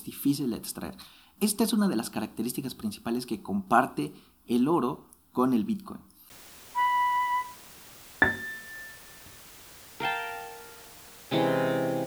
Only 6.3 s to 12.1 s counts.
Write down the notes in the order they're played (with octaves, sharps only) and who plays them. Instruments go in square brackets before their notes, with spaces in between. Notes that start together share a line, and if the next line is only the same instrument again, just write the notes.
[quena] B5
[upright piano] A6
[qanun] A#4 F5 G5 A5
C3 E3 G#3 C#4